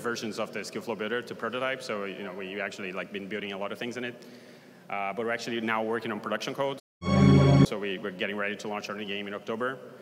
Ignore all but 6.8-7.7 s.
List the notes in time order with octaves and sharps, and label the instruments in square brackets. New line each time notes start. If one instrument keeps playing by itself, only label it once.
[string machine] F2 C#3 G3 C#6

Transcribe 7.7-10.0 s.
so we, are getting ready to launch our new game in October.